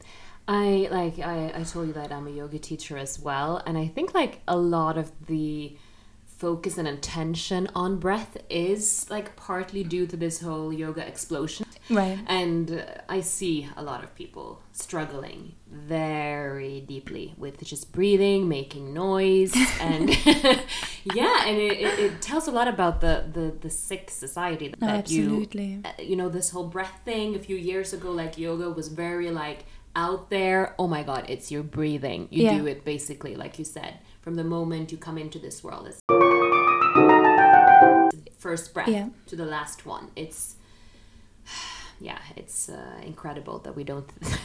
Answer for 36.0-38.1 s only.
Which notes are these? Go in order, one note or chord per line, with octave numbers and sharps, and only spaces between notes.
F4 A#4 C#5 D6
C#6
C#6
D#6
D6
D#6
E6
D#4 F#4 A4 C5 D#6
A#5
A5
G5
F#5
G5
E4 G4 C5 G5